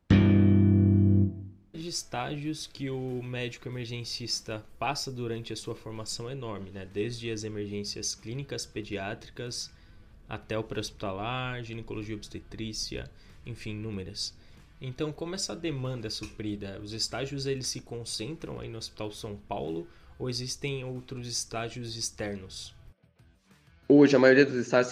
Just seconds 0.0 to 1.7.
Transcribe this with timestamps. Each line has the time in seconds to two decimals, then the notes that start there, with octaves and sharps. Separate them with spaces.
0.10 G2 B2 E3